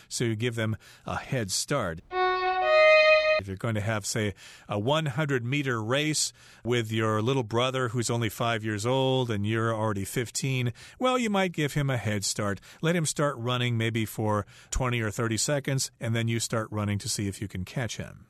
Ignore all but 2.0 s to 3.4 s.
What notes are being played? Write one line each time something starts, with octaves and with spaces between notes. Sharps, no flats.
F#4
D#5 C7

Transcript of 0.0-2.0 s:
So you give them a head start.